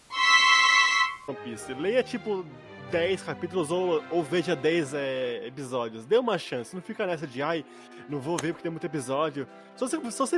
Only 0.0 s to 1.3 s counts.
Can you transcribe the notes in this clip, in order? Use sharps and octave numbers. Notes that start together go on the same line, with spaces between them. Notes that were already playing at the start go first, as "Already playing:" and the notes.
C6 C#6 E6 B6